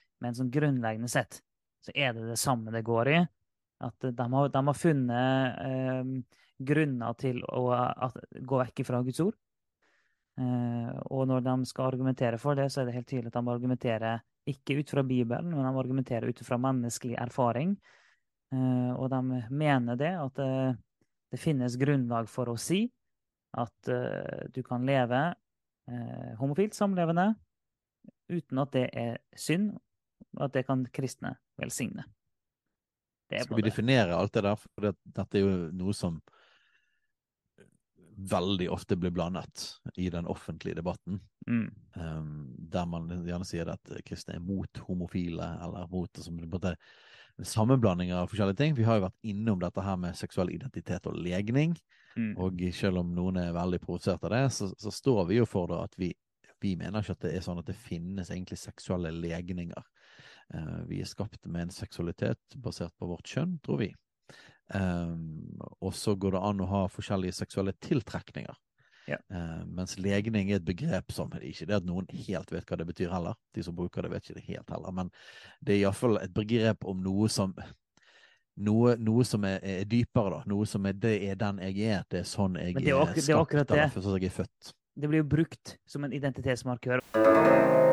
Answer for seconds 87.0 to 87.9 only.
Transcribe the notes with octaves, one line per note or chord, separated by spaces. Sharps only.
A2
F#2
D#3
C3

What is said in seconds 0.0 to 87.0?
men sånn grunnleggende sett så er det det samme det går i. At de har, de har funnet eh, grunner til å at, gå vekk fra Guds ord. Eh, og når de skal argumentere for det, så er det helt tydelig at de argumenterer ikke ut fra Bibelen, men de argumenterer ut fra menneskelig erfaring. og de mener det, at det, det finnes grunnlag for å si at uh, du kan leve uh, homofilt samlevende uten at det er synd, og at det kan kristne velsigne. Det Skal vi definere alt det der? For dette er jo noe som veldig ofte blir blandet i den offentlige debatten. Mm. Um, der man gjerne sier at kristne er mot homofile, eller mot som, måte, sammenblandinger av forskjellige ting. Vi har jo vært innom dette her med seksuell identitet og legning. Mm. Og selv om noen er veldig provosert av det, så, så, står vi jo for det at vi, vi mener ikke at det er sånn at det finnes egentlig seksuelle legninger. Uh, vi er skapt med en seksualitet basert på vårt kjønn, tror vi. Um, og så går det an å ha forskjellige seksuelle tiltrekninger. Ja. Uh, mens legning er et begrep som Ikke det at noen helt vet hva det betyr heller. De som bruker det, vet ikke det helt heller. Men det er iallfall et begrep om noe som noe, noe som er, er, dypere, da. Noe som er det er den jeg er. Det er sånn jeg er, er skapt, eller sånn jeg er født. Det blir jo brukt som en identitetsmarkør.